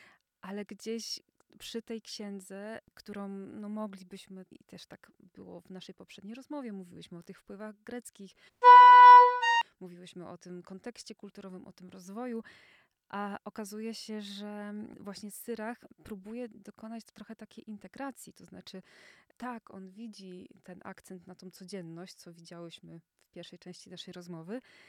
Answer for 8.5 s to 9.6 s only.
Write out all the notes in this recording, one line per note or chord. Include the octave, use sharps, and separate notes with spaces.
B4
A#5